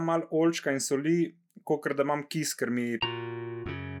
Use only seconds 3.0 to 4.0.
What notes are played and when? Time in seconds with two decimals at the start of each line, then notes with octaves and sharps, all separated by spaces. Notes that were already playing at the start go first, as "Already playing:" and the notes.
3.02 A#2 F4 F#4 A#5
3.66 F#2 C#3